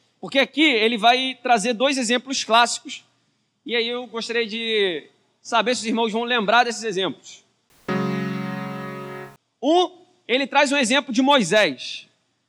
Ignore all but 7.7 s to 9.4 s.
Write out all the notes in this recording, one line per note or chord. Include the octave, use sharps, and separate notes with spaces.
C#3 F#3 G#3